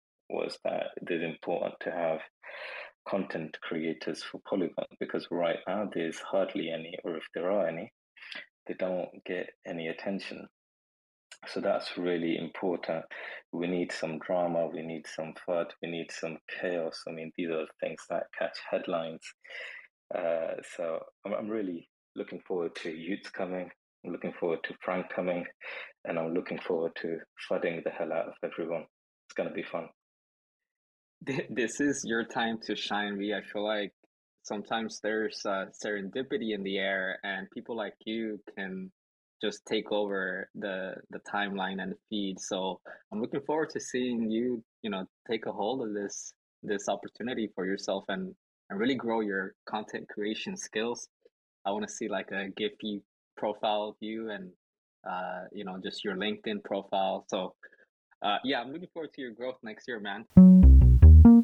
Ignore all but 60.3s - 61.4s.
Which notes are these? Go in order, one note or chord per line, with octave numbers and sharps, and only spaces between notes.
F#3
C2
B1
D#2
A#3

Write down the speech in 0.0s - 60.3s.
was that it is important to have content creators for Polygon because right now there's hardly any, or if there are any, they don't get any attention. So that's really important. We need some drama, we need some fun, we need some chaos. I mean, these are things that catch headlines. Uh, so I'm, I'm really looking forward to y00ts coming. I'm looking forward to Frank coming, and I'm looking forward to flooding the hell out of everyone. It's going to be fun. This is your time to shine, V. I feel like sometimes there's uh, serendipity in the air, and people like you can just take over the the timeline and the feed. So I'm looking forward to seeing you, you know, take a hold of this this opportunity for yourself and and really grow your content creation skills. I want to see like a Giphy profile of you and uh, you know just your LinkedIn profile. So uh, yeah, I'm looking forward to your growth next year, man.